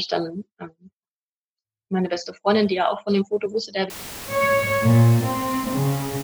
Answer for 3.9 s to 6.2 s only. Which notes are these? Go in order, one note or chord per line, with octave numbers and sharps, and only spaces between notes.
C#5
A#2
C4
C#3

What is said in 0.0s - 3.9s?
ich dann ähm, meine beste Freundin, die ja auch von dem Foto wusste, der habe